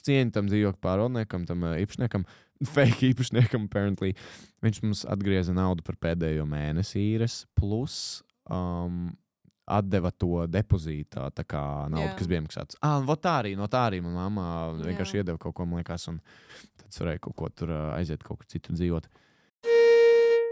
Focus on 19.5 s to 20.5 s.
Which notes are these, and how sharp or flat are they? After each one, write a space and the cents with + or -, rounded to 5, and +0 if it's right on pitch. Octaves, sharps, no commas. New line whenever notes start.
A#4 +0